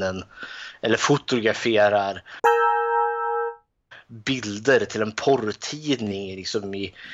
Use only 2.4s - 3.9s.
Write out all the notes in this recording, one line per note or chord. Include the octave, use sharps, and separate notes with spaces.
A#4 G#5 A#5 E6 G6